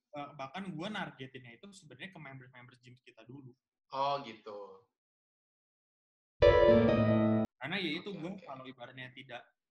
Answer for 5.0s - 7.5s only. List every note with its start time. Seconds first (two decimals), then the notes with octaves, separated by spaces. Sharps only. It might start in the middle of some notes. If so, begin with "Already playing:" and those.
6.42 F4 A4 B4 C#5 D5
6.68 A2 A#3
6.87 A2 E4 D#5